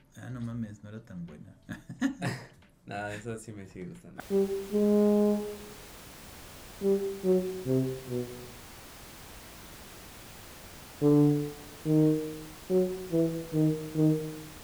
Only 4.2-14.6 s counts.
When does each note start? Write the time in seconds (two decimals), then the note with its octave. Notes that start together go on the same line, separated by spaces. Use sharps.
4.31 G3
4.73 G#3
6.82 G3
7.24 F#3
7.66 C3
8.08 B2
11.02 D3
11.85 D#3
12.70 F#3
13.11 E3
13.53 D#3
13.95 D#3